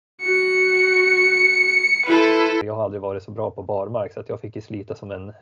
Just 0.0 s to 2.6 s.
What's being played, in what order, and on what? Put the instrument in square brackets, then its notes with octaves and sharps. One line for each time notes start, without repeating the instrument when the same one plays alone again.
[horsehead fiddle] F#4 [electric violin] C#7
[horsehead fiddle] E4 A4 [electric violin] B4 C5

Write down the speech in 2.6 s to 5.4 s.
Jag har aldrig varit så bra på barmark så att jag fick slita som en,